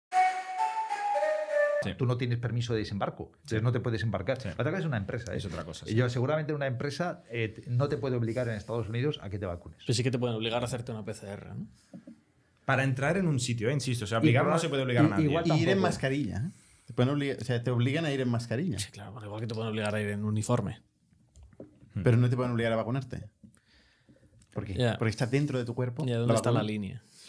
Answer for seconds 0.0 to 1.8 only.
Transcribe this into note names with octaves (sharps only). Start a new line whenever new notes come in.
F#5
A5
G#5
D5
D#5
D5